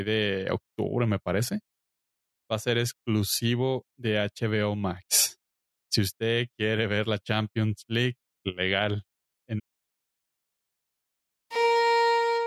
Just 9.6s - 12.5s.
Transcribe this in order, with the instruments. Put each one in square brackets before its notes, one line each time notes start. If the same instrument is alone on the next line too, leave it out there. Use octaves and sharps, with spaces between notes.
[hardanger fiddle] A#4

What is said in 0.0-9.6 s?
de octubre, me parece. Va a ser exclusivo de HBO Max. Si usted quiere ver la Champions League legal en